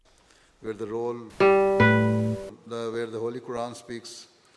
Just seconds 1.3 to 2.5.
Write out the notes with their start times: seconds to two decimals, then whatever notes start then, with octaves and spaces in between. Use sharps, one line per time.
1.40 G3
1.80 A2 B4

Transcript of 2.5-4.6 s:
the, where the Holy Quran speaks